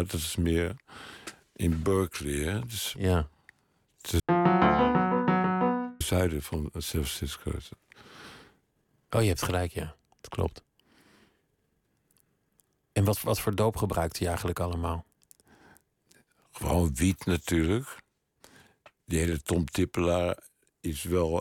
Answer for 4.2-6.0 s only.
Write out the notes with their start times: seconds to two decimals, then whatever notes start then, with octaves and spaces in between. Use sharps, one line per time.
4.29 F3
4.45 F#3
4.62 D2
4.79 B3
4.95 F#3
5.11 B3
5.28 F#3
5.44 F#3
5.61 B3